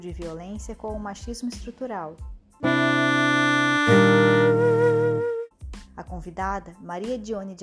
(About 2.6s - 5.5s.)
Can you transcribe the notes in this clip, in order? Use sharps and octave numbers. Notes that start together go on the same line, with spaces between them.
C3 C4 D4 E4
A#2 D#3 G3 A#4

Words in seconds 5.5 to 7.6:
A convidada, Maria Dione de